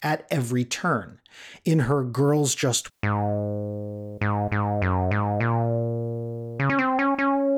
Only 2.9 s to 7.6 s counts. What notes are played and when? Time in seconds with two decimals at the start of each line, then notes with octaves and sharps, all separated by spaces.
3.03 G#2
4.21 G#2
4.52 G#2
4.82 F#2
5.11 G#2
5.40 A#2
6.60 C#3
6.70 C#4
6.79 C4
6.99 C#4
7.18 C#4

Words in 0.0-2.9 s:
at every turn. In her Girls Just